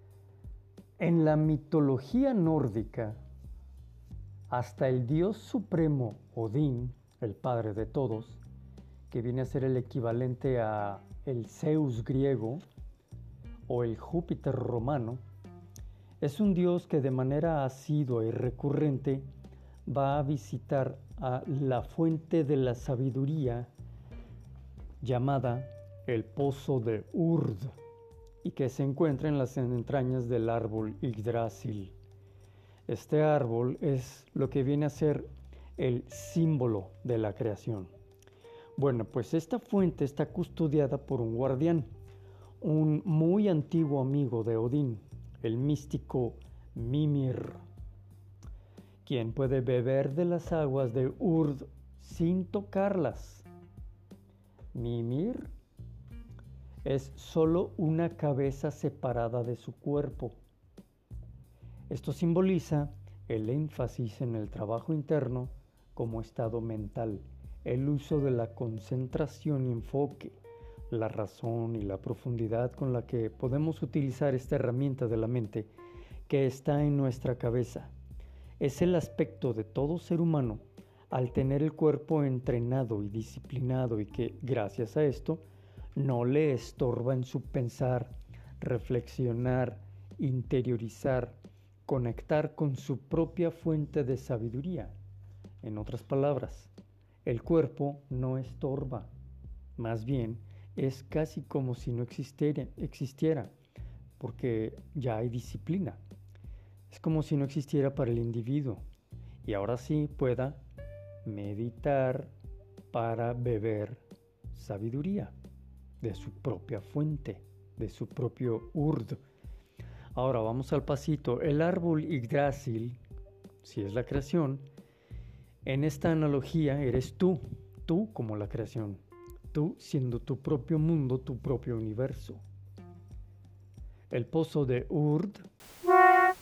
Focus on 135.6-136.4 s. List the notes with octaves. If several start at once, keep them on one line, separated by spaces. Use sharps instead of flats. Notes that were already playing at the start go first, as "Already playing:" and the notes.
F4 F#4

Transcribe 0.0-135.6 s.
En la mitología nórdica, hasta el dios supremo Odín, el padre de todos, que viene a ser el equivalente a el Zeus griego o el Júpiter romano, es un dios que de manera asidua y recurrente va a visitar a la fuente de la sabiduría llamada el pozo de Urd y que se encuentra en las entrañas del árbol Yggdrasil. Este árbol es lo que viene a ser el símbolo de la creación. Bueno, pues esta fuente está custodiada por un guardián, un muy antiguo amigo de Odín, el místico Mimir, quien puede beber de las aguas de Urd sin tocarlas. Mimir es solo una cabeza separada de su cuerpo esto simboliza el énfasis en el trabajo interno como estado mental, el uso de la concentración y enfoque, la razón y la profundidad con la que podemos utilizar esta herramienta de la mente que está en nuestra cabeza. Es el aspecto de todo ser humano al tener el cuerpo entrenado y disciplinado y que, gracias a esto, no le estorba en su pensar, reflexionar, interiorizar, conectar con su propia fuente de sabiduría. En otras palabras, el cuerpo no estorba, más bien es casi como si no existiera, porque ya hay disciplina. Es como si no existiera para el individuo y ahora sí pueda meditar para beber sabiduría de su propia fuente, de su propio urd, Ahora vamos al pasito. El árbol Yggdrasil, si es la creación, en esta analogía eres tú, tú como la creación, tú siendo tu propio mundo, tu propio universo. El pozo de Urd